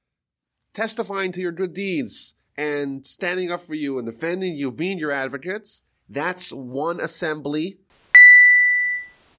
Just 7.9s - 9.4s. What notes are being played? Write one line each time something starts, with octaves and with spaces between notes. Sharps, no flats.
B6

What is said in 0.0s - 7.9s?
testifying to your good deeds and standing up for you and defending you, being your advocates. That's one assembly.